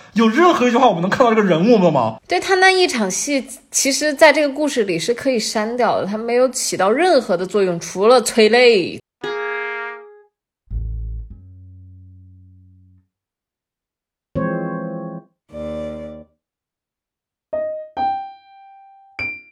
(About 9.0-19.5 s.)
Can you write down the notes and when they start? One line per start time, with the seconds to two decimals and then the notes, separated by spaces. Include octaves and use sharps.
9.24 A#3 G#4
10.71 A1 D#2
11.30 F#2
14.36 E3 F3 G#3 C4 C5 C#5
15.50 D#2 D5
17.53 D#5
17.97 G5
19.19 D7